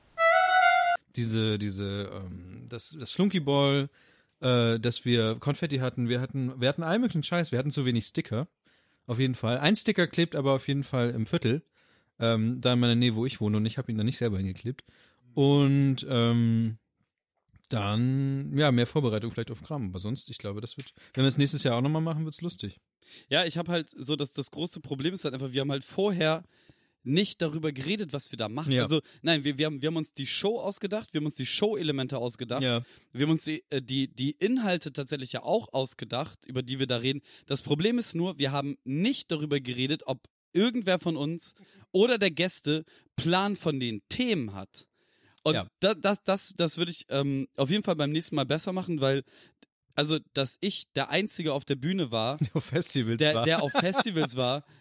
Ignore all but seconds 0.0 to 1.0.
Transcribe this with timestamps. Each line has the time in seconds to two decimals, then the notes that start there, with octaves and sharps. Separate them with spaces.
0.19 E5
0.33 F#5
0.48 F#5
0.61 F5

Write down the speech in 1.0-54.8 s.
diese diese ähm, das das Flunky Ball, äh, dass wir Konfetti hatten. Wir hatten wir hatten all möglichen Scheiß. Wir hatten zu wenig Sticker, auf jeden Fall. Ein Sticker klebt aber auf jeden Fall im Viertel, ähm, da in meiner Nähe, wo ich wohne, und ich habe ihn da nicht selber hingeklebt. Und ähm, dann ja mehr Vorbereitung vielleicht auf Kram. Aber sonst, ich glaube, das wird, wenn wir es nächstes Jahr auch nochmal machen, wird's lustig. Ja, ich habe halt so, dass das große Problem ist halt einfach, wir haben halt vorher nicht darüber geredet, was wir da machen. Ja. Also nein, wir, wir, haben, wir haben uns die Show ausgedacht, wir haben uns die Show-Elemente ausgedacht. Ja. Wir haben uns die, äh, die, die Inhalte tatsächlich ja auch ausgedacht, über die wir da reden. Das Problem ist nur, wir haben nicht darüber geredet, ob irgendwer von uns oder der Gäste Plan von den Themen hat. Und Ja. das, das, das, das würde ich ähm, auf jeden Fall beim nächsten Mal besser machen, weil, also, dass ich der Einzige auf der Bühne war, Auf Festivals der, war. der auf Festivals war,